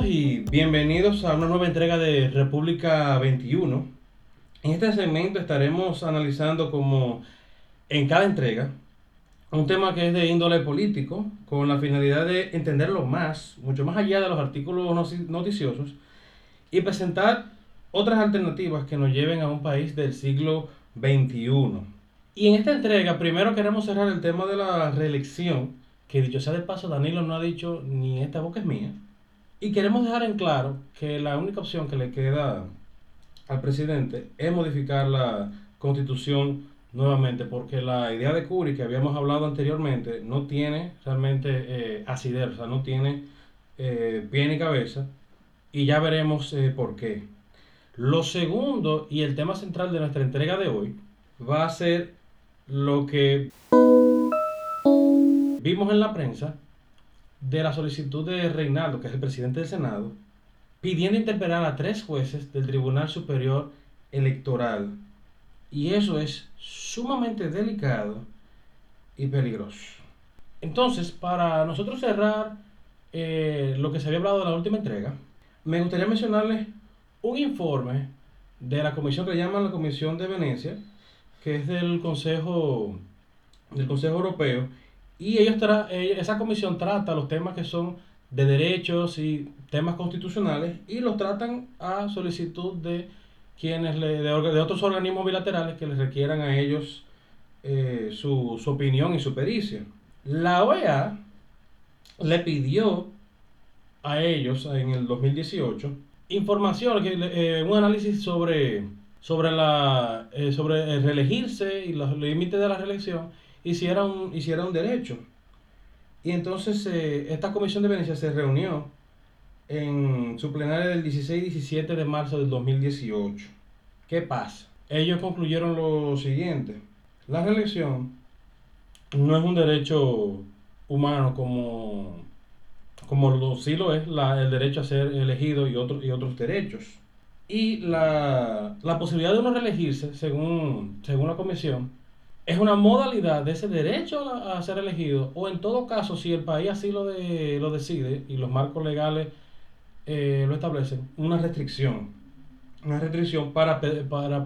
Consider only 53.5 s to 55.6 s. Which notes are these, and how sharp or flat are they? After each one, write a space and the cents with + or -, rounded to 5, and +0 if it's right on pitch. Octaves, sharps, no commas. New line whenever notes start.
B3 +0 D#4 +10 B4 +20
D#5 +0 E6 +0
C#4 +15 E4 -35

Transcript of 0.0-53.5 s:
y bienvenidos a una nueva entrega de República 21. En este segmento estaremos analizando como en cada entrega un tema que es de índole político con la finalidad de entenderlo más, mucho más allá de los artículos noticiosos y presentar otras alternativas que nos lleven a un país del siglo XXI. Y en esta entrega primero queremos cerrar el tema de la reelección, que dicho sea de paso, Danilo no ha dicho ni esta boca es mía. Y queremos dejar en claro que la única opción que le queda al presidente es modificar la constitución nuevamente, porque la idea de Curi que habíamos hablado anteriormente no tiene realmente eh, asidero, o sea, no tiene eh, pie ni cabeza, y ya veremos eh, por qué. Lo segundo y el tema central de nuestra entrega de hoy va a ser lo que